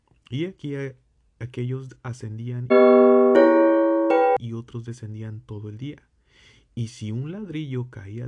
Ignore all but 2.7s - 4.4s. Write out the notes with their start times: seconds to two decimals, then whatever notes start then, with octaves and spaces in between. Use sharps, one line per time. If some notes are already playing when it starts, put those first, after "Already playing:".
Already playing: B3 G4 B4 D#5
3.35 E4 G#4 C#5
4.10 G#4 B4 G5